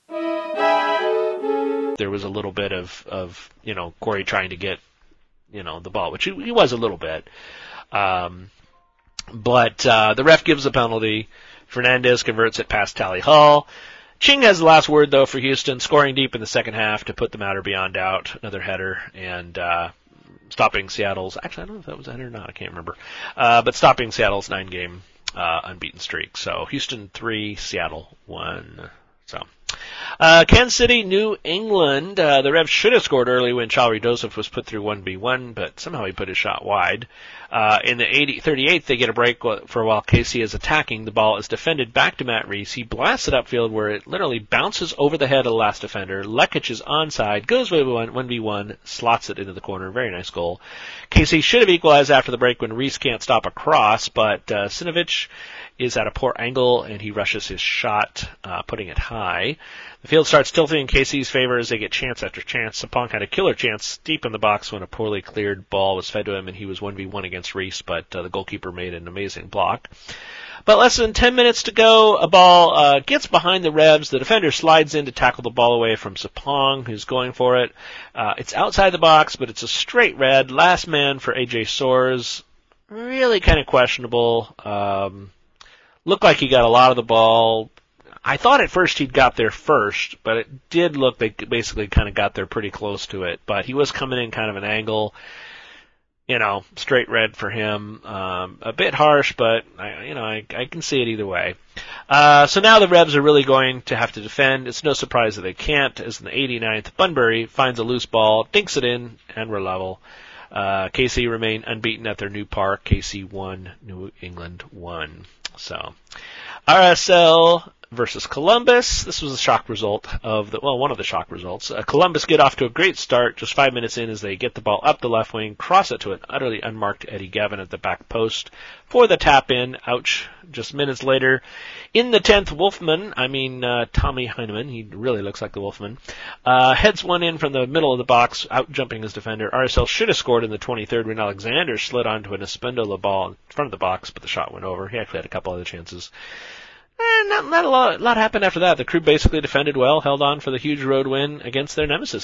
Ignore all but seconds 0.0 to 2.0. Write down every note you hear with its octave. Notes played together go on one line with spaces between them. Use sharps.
E4 D#5
D4 G#4 E5 G5 G#5 B5
F#4 A4 D#5
C#4 G#4 A4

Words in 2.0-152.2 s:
there was a little bit of, of you know, Corey trying to get, you know, the ball, which he, he was a little bit. Um, but, uh, the ref gives a penalty. Fernandez converts it past Tally Hall. Ching has the last word though for Houston, scoring deep in the second half to put the matter beyond doubt. Another header and, uh, stopping Seattle's, actually I don't know if that was a header or not, I can't remember. Uh, but stopping Seattle's nine game, uh, unbeaten streak. So Houston three, Seattle one. So, uh, Kansas City, New England. Uh, the Revs should have scored early when Shalrie Joseph was put through 1v1, but somehow he put his shot wide. Uh, in the 80, 38th, they get a break for while. Casey is attacking. The ball is defended back to Matt Reis. He blasts it upfield where it literally bounces over the head of the last defender. Lekic is onside, goes 1v1, 1v1, slots it into the corner. Very nice goal. Casey should have equalized after the break when Reis can't stop a cross, but uh, Sinovic is at a poor angle and he rushes his shot, uh, putting it high. The field starts tilting in Casey's favor as they get chance after chance. Sapong had a killer chance deep in the box when a poorly cleared ball was fed to him and he was 1v1 against Reis, but uh, the goalkeeper made an amazing block. But less than 10 minutes to go, a ball uh, gets behind the Revs. The defender slides in to tackle the ball away from Sapong, who's going for it. Uh, it's outside the box, but it's a straight red. Last man for AJ Soares. Really kind of questionable. Um, looked like he got a lot of the ball. I thought at first he'd got there first, but it did look they basically kind of got there pretty close to it. But he was coming in kind of an angle, you know, straight red for him. Um, a bit harsh, but I, you know, I, I can see it either way. Uh, so now the Revs are really going to have to defend. It's no surprise that they can't, as in the 89th, Bunbury finds a loose ball, dinks it in, and we're level. Uh, KC remain unbeaten at their new park. KC 1, New England 1. So, RSL versus Columbus. This was a shock result of the, well, one of the shock results. Uh, Columbus get off to a great start just five minutes in as they get the ball up the left wing, cross it to an utterly unmarked Eddie Gaven at the back post for the tap in. Ouch. Just minutes later, in the 10th, Wolfman, I mean, uh, Tommy Heinemann, he really looks like the Wolfman, uh, heads one in from the middle of the box, out jumping his defender. RSL should have scored in the 23rd when Alexander slid onto an Espindola ball in front of the box, but the shot went over. He actually had a couple other chances. And not, not a lot, lot happened after that. The crew basically defended well, held on for the huge road win against their nemesis.